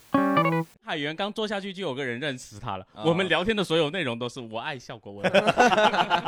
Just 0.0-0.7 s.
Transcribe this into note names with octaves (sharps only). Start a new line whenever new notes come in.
G3 C#4
E3 D5
C#5
B4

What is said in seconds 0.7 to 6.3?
海源刚坐下去就有个人认识他了，啊。我们聊天的所有内容都是我爱效果文，